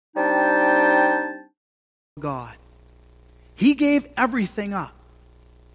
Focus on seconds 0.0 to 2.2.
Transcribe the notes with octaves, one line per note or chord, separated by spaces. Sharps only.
G3 C4 D4 D#4 G5 A5